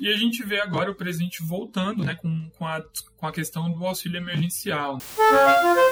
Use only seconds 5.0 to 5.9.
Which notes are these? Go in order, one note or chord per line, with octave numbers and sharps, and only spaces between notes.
A4
C#4
F5
F4
C5